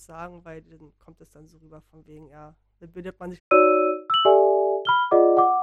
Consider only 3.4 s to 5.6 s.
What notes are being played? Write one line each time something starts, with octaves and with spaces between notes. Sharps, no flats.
D#4 F#4 C#5 D5 E6 D#7
E6 F#7
G4 A4 D5 E5 G#5
B5 F6 G7
F4 G#4 D5 D#5 F#5 D6
F#5 D6